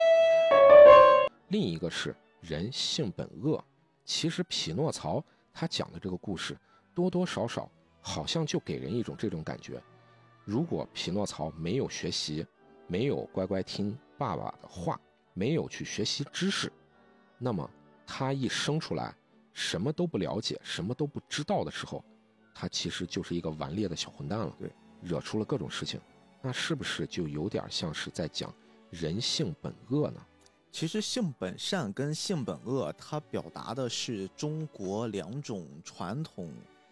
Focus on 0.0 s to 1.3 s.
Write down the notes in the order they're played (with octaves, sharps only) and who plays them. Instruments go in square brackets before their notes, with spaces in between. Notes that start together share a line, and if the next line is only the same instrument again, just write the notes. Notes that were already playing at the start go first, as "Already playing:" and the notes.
Already playing: [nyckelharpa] E5
[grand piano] C#5
D5
[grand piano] C5 [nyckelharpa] C#5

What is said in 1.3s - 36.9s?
另一个是人性本恶。其实匹诺曹他讲的这个故事，多多少少好像就给人一种这种感觉。如果匹诺曹没有学习，没有乖乖听爸爸的话，没有去学习知识，那么他一生出来什么都不了解，什么都不知道的时候，他其实就是一个顽劣的小混蛋了。对，惹出了各种事情，那是不是就有点像是在讲人性本恶呢？其实性本善跟性本恶，它表达的是中国两种传统